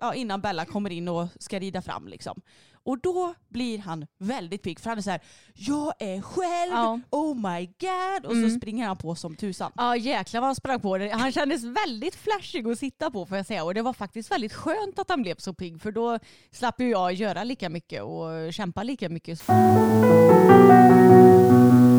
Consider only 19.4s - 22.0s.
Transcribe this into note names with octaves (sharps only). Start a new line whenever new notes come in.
A2 F#4
A2
A4
A2
B4
E3
F#3 A4
B2 G4
B2 F#4
F#3 F#4
B2 F#4
B2
B2
B2